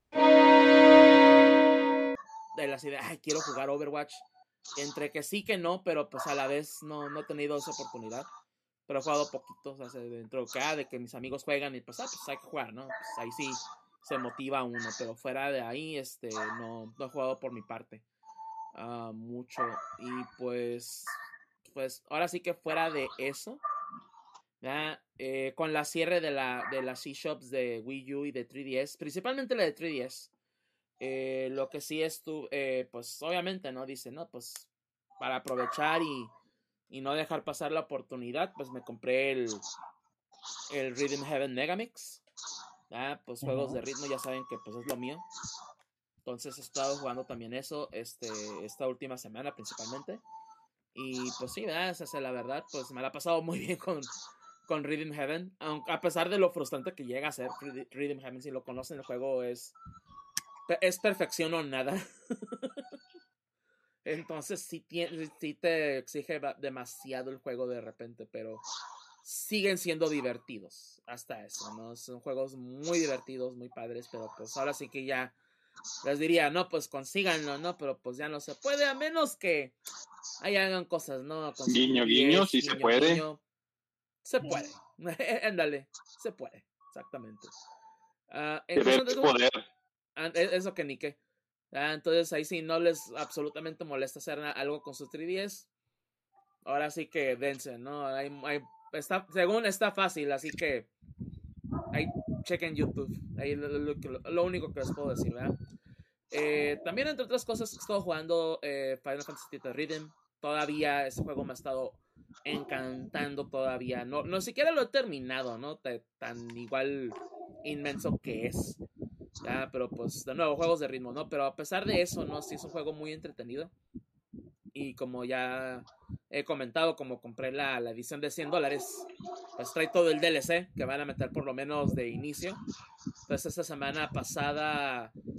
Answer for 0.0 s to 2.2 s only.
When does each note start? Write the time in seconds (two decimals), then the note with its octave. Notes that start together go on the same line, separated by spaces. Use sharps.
0.18 C#4 D#4 B4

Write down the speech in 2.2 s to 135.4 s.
De las ideas, ay, quiero jugar Overwatch. Entre que sí que no, pero pues a la vez no, no he tenido esa oportunidad. Pero he jugado poquito, o dentro de que, ah, de que mis amigos juegan y pues, ah, pues hay que jugar, ¿no? Pues ahí sí se motiva uno, pero fuera de ahí, este, no, no he jugado por mi parte ah, mucho. Y pues, pues ahora sí que fuera de eso. Eh, con la cierre de, la, de las eShops de Wii U y de 3DS, principalmente la de 3DS, eh, lo que sí es tú, eh, pues obviamente, ¿no? Dice, no, pues para aprovechar y, y no dejar pasar la oportunidad, pues me compré el, el Rhythm Heaven Megamix. Ah, pues juegos de ritmo ya saben que pues es lo mío. Entonces he estado jugando también eso este, esta última semana principalmente. Y pues sí, la verdad, pues me la ha pasado muy bien con, con Rhythm Heaven. Aunque, a pesar de lo frustrante que llega a ser Rhythm Heaven, si lo conocen, el juego es, es perfección o nada. Entonces sí, sí te exige demasiado el juego de repente, pero siguen siendo divertidos hasta eso, ¿no? Son juegos muy divertidos, muy padres, pero pues ahora sí que ya les diría, no, pues consíganlo, ¿no? Pero pues ya no se puede, a menos que ahí hagan cosas, ¿no? Su Guiño, 10, guiño, sí se puede. guiño. Se puede, ándale, se puede, exactamente. Ah, en Querer cuestión es de- poder. Ah, e- Eso que ni qué. Ah, entonces ahí sí no les absolutamente molesta hacer algo con sus 3DS. Ahora sí que dense, ¿no? Hay, hay- está, según está fácil, así que chequen YouTube. Ahí lo, lo único que les puedo decir, ¿verdad? Eh, también, entre otras cosas, he estado jugando eh, Final Fantasy Tita Rhythm. Todavía ese juego me ha estado encantando todavía. No, no siquiera lo he terminado, ¿no? Ta- tan igual inmenso que es. Ah, pero pues, de nuevo, juegos de ritmo, ¿no? Pero a pesar de eso, ¿no? Sí es un juego muy entretenido. Y como ya he comentado, como compré la, la edición de 100 dólares, pues trae todo el DLC que van a meter por lo menos de inicio. Pues esta semana pasada,